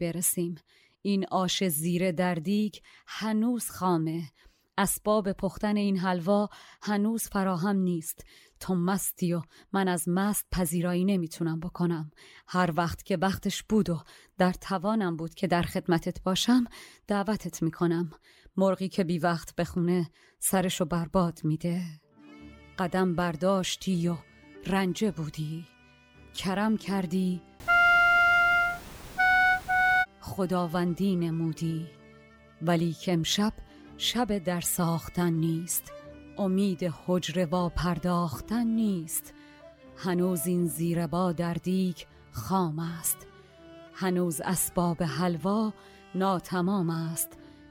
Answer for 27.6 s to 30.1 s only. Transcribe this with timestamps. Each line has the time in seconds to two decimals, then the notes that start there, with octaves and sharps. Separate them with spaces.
27.69 F5
29.19 F#5
29.70 F#5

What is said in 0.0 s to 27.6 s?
برسیم. این آش زیر در دیگ هنوز خامه. اسباب پختن این حلوا هنوز فراهم نیست. تو مستی و من از مست پذیرایی نمی‌تونم بکنم. هر وقت که وقتش بود و در توانم بود که در خدمتت باشم دعوتت می‌کنم. مرغی که بی وقت بخونه سرشو برباد میده. قدم برداشتی و رنجه بودی. کرم کردی